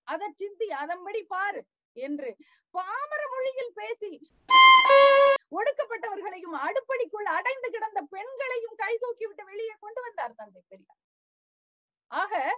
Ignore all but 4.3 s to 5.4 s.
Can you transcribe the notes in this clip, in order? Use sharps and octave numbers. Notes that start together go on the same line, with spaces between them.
C6
C#5